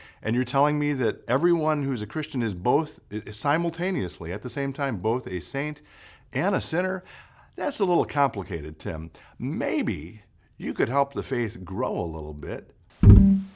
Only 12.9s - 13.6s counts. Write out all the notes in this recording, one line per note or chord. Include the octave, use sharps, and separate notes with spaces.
G2
F#3
G3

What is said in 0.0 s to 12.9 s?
And you're telling me that everyone who's a Christian is both simultaneously, at the same time, both a saint and a sinner? That's a little complicated, Tim. Maybe you could help the faith grow a little bit